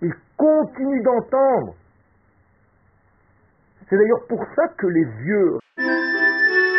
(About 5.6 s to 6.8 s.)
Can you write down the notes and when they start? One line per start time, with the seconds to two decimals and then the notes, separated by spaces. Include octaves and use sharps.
5.77 C4 E4 A6
5.88 G6
5.97 A6
6.12 E4 G4
6.47 F#4 A4